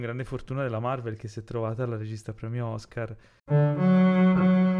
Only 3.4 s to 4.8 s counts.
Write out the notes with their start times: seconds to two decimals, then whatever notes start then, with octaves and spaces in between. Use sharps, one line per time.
3.49 D3
3.78 F#3
4.37 F#3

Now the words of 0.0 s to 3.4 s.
grande fortuna della Marvel che si è trovata la regista premio Oscar